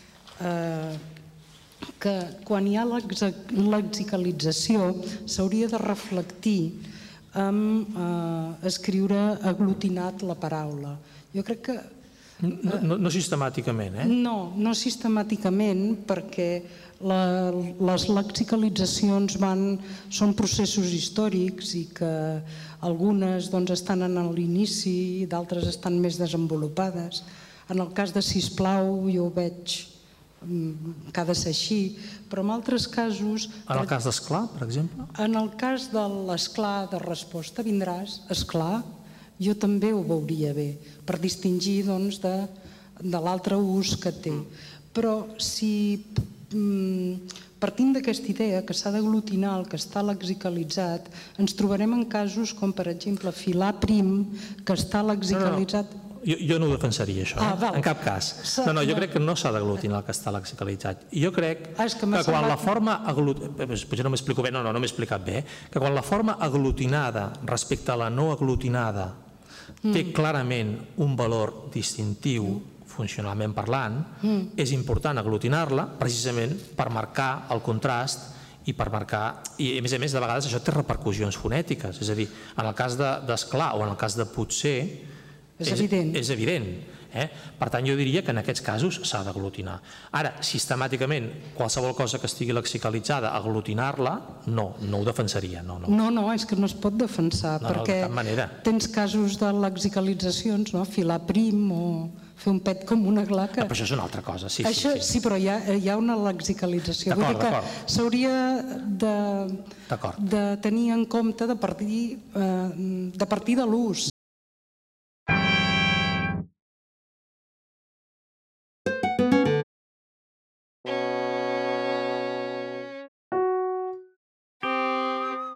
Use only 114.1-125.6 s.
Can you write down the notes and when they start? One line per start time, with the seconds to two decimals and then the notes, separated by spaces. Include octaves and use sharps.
115.28 G#1 F2 G3 E4 C#5 G5
118.86 C5
119.03 F#5
119.19 B3
119.32 C#4
119.45 D3
120.86 B2 C#4
123.32 F#4
124.63 C4 G4 D#6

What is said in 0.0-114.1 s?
eh, que quan hi ha lexicalització s'hauria de reflectir amb eh, escriure aglutinat la paraula. Jo crec que... No, no, no sistemàticament, eh? No, no sistemàticament, perquè la, les lexicalitzacions van, són processos històrics i que algunes doncs, estan en l'inici i d'altres estan més desenvolupades. En el cas de Sisplau jo ho veig mm, que ha de ser així, però en altres casos... En el cas d'esclar, per exemple? En el cas de l'esclar de resposta, vindràs, esclar, jo també ho veuria bé, per distingir doncs, de, de l'altre ús que té. Però si Mm, partint d'aquesta idea que s'ha d'aglutinar el que està lexicalitzat, ens trobarem en casos com, per exemple, filar prim, que està lexicalitzat... No, no. Jo, jo no ho defensaria, això, eh? ah, en cap cas. No, no, jo crec que no s'ha d'aglutinar el que està lexicalitzat. Jo crec ah, que, que quan la forma... Aglut... Eh, potser no m'explico bé, no, no, no m'he explicat bé, eh? que quan la forma aglutinada respecte a la no aglutinada mm. té clarament un valor distintiu funcionalment parlant, mm. és important aglutinar-la precisament per marcar el contrast i per marcar, i a més a més de vegades això té repercussions fonètiques, és a dir, en el cas d'esclar de, o en el cas de potser, és, és evident. És evident. Eh? Per tant, jo diria que en aquests casos s'ha d'aglutinar. Ara, sistemàticament, qualsevol cosa que estigui lexicalitzada, aglutinar-la, no, no ho defensaria. No, no. no, no, és que no es pot defensar, no, perquè no, tens casos de lexicalitzacions, no? filar prim o fer un pet com una glaca. Ah, però això és una altra cosa, sí. Això, sí, sí. sí però hi ha, hi ha una lexicalització. Vull dir que s'hauria de, de tenir en compte de partir, eh, de, partir de l'ús.